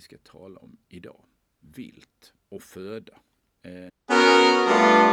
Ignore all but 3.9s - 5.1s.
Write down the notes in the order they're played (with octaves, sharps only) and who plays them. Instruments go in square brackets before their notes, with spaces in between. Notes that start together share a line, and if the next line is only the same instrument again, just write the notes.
[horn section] B3 C#4 F#4 G#4 A#4
G3 A3 B3 D4 F4